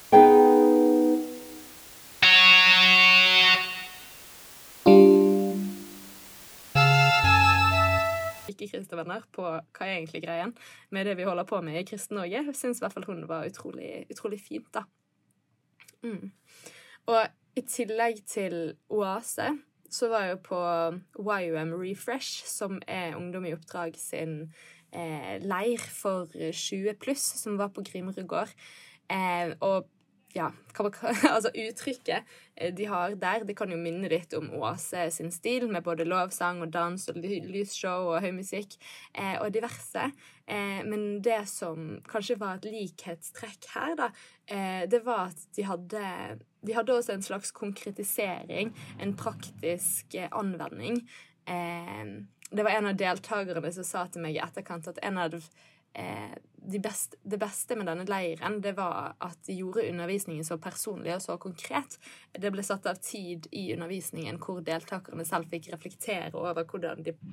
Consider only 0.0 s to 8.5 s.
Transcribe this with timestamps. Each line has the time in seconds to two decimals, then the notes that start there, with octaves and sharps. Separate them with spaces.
0.12 B3 D#4 G#4 B4 G5
2.23 F#4 C#5
4.86 G3 D4 F4
6.75 C#3 F5 A5 E6
7.24 F#2 G#5
7.71 E5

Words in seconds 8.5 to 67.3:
ikke-kristne venner på hva er egentlig greien med det vi holder på med i Kristen-Norge, syns i hvert fall hun var utrolig utrolig fint, da. Mm. Og i tillegg til Oase så var jeg jo på YUM Refresh, som er Ungdom i oppdrag sin eh, leir for 20 pluss, som var på Grimerud gård. Eh, og ja, altså uttrykket eh, de har der, det kan jo minne litt om Oase sin stil, med både lovsang og dans og lysshow og høy musikk eh, og diverse. Eh, men det som kanskje var et likhetstrekk her, da, eh, det var at de hadde, de hadde også en slags konkretisering, en praktisk eh, anvending. Eh, det var en av deltakerne som sa til meg i etterkant at en av eh, de best, det beste med denne leiren det var at de gjorde undervisningen så personlig og så konkret. Det ble satt av tid i undervisningen hvor deltakerne selv fikk reflektere over hvordan de